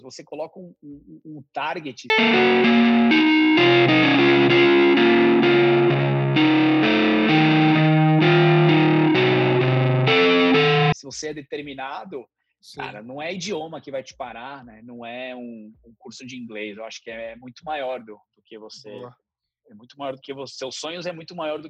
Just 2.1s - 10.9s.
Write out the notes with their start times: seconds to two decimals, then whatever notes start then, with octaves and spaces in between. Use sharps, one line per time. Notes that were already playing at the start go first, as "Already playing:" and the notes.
Already playing: A4
2.18 A#3
2.34 F#4
2.64 A#3
3.11 D#4
3.57 C3 F4
3.88 D#4
4.03 C#4
4.19 F4
4.50 C#4 F4
4.97 A#3 F4
5.42 C#3 F4
5.90 C#3
6.36 D#4
6.83 A3
7.29 D#3 D#4
7.75 D#3
8.21 D#3 F4
8.69 D#4
9.14 C3 F#4
9.61 C3
10.07 C4 A4
10.54 D#3 A4